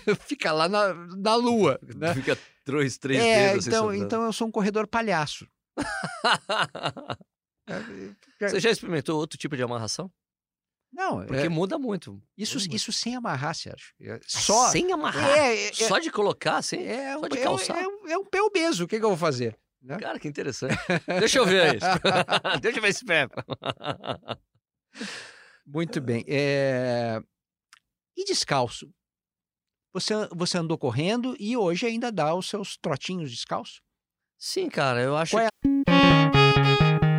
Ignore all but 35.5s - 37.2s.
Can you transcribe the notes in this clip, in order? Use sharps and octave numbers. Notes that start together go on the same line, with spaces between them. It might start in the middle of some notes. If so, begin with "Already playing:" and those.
C#4
F3 C#4
F3
D#3
C#3 G#4
C#3
G#4
D#3
D#3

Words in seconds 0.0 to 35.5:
Fica lá na, na lua. Né? Fica dois, três É, dedos assim então, sobrando. então eu sou um corredor palhaço. É, Você já experimentou outro tipo de amarração? Não, Porque é, muda muito. isso, muda muito. isso sem amarrar, Sérgio. É, Só Só. sem amarrar. É, é, Só de colocar, assim? é, só de é, calçar? é um- é um pé obeso. O que, que eu vou fazer? né? Cara, que interessante. Deixa eu ver isso. Deixa eu ver esse pé. Muito bem. É, E descalço? Você, você andou correndo e hoje ainda dá os seus trotinhos descalço? Sim, cara, eu acho Qual é que...